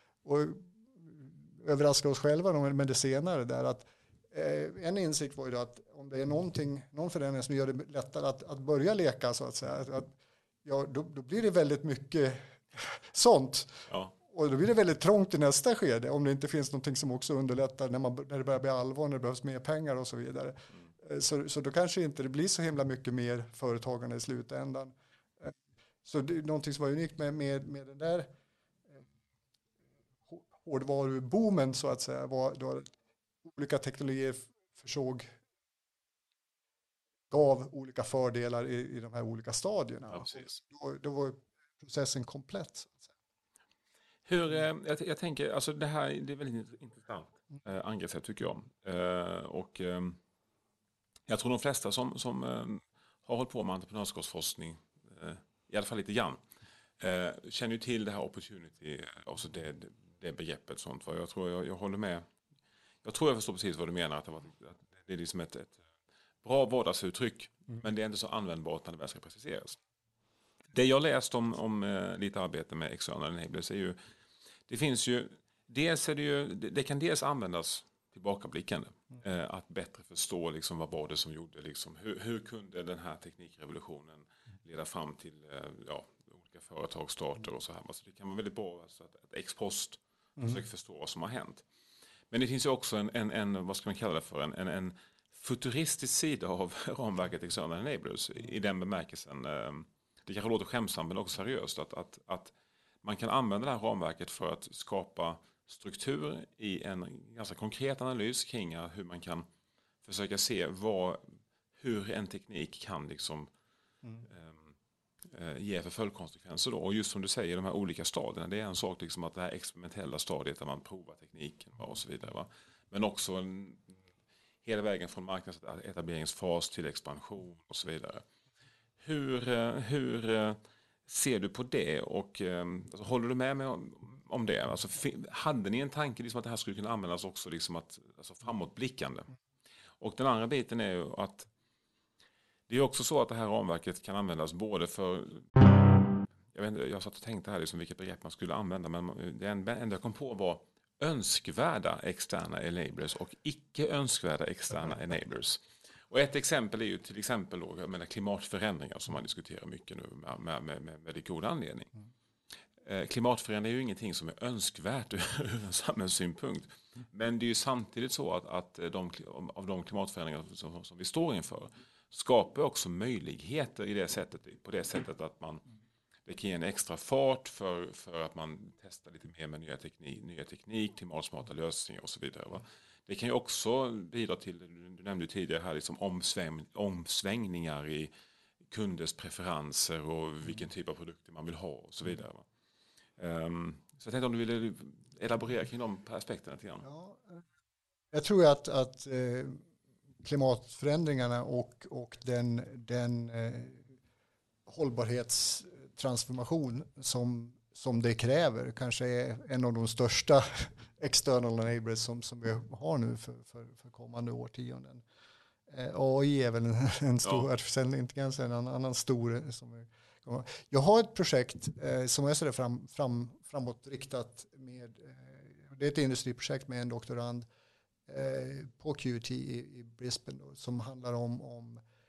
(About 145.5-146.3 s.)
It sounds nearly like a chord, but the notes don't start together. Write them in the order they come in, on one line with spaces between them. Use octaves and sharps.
C3 G2 G3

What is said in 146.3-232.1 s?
jag, vet inte, jag satt och tänkte här liksom vilket begrepp man skulle använda, men det enda jag kom på var önskvärda externa enablers och icke önskvärda externa enablers. Och ett exempel är ju till exempel då, jag menar, klimatförändringar som man diskuterar mycket nu med, med, med, med väldigt god anledning. Mm. Eh, klimatförändring är ju ingenting som är önskvärt ur en samhällssynpunkt. Men det är ju samtidigt så att, att de, av de klimatförändringar som, som vi står inför skapar också möjligheter i det sättet, på det sättet att man det kan ge en extra fart för, för att man testar lite mer med nya teknik, nya teknik klimatsmarta lösningar och så vidare. Va? Det kan ju också bidra till, du nämnde tidigare här, liksom omsväng, omsvängningar i kunders preferenser och vilken typ av produkter man vill ha och så vidare. Va? Um, så jag tänkte om du ville elaborera kring de aspekterna lite grann. Ja, eh, jag tror att, att eh, klimatförändringarna och, och den, den eh, hållbarhetstransformation som, som det kräver kanske är en av de största external enablers som, som vi har nu för, för, för kommande årtionden. Eh, AI är väl en, en stor, ja. artificiell intelligens en annan, stor som vi jag har ett projekt eh, som är sådär fram, fram, framåtriktat med, eh, det är ett industriprojekt med en doktorand eh, på QT i, i Brisbane då, som handlar om, om